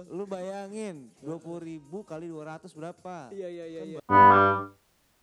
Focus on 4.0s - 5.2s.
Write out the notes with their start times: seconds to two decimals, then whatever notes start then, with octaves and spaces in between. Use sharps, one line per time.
4.10 G2 B3
4.31 G3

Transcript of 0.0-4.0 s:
Lu bayangin 20 ribu kali 200 berapa? Iya iya iya kan iya.